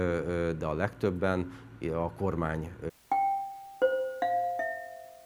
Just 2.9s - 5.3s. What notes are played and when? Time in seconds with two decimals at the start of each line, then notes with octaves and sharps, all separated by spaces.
3.12 G5
3.82 C5
4.22 F5
4.59 E5